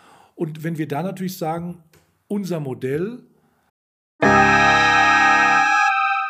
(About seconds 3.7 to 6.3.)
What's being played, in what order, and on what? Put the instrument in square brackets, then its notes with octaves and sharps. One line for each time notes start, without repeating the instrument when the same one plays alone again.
[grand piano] C#2 G#2 G4 [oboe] D#4 [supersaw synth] G5 D#6 E6 [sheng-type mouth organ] G#5